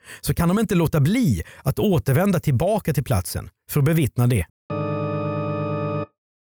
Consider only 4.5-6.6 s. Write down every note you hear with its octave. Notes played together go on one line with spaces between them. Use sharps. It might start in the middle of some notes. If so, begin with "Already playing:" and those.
G#2 D3 D#3 A4 D5 D#6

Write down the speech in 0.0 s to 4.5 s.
så kan de inte låta bli att återvända tillbaka till platsen för att bevittna det